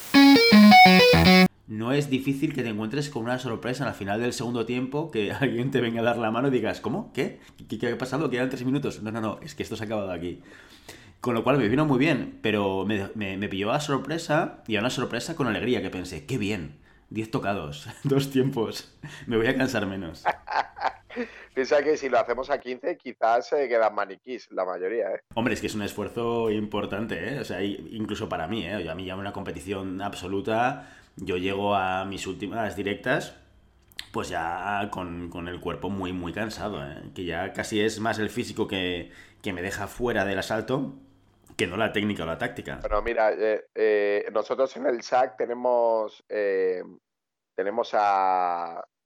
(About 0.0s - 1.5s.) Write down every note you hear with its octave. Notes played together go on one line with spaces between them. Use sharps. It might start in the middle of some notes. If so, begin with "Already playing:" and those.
C#4
A#4
G#3
F#5
F#3
B4
E2
F#3